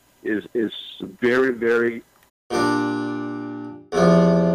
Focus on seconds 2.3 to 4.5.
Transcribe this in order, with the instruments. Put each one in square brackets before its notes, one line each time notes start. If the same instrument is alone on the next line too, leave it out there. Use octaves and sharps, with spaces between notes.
[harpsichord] A#2 G3 D4
E2 C3 F3